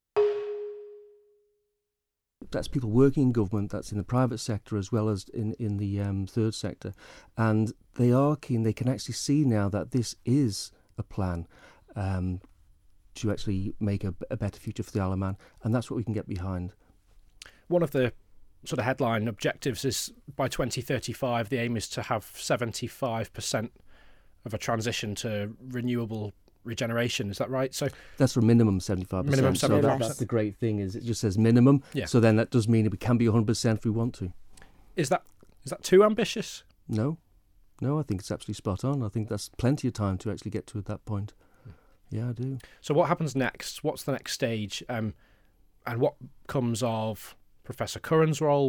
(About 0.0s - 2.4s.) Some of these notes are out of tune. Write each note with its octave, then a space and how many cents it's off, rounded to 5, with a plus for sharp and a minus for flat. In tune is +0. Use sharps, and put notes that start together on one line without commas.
G#4 +0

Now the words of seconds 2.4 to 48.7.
That's people working in government, that's in the private sector as well as in, in the um, third sector. And they are keen, they can actually see now that this is a plan um, to actually make a, a, better future for the Isle of Man. And that's what we can get behind. One of the sort of headline objectives is by 2035, the aim is to have 75% of a transition to renewable regeneration. Is that right? So that's for minimum seventy five percent. Minimum seventy five. So that's the great thing is it just says minimum. Yeah. So then that does mean we can be one hundred percent if we want to. Is that is that too ambitious? No, no. I think it's absolutely spot on. I think that's plenty of time to actually get to at that point. Yeah, I do. So what happens next? What's the next stage? Um, and what comes of Professor Curran's role?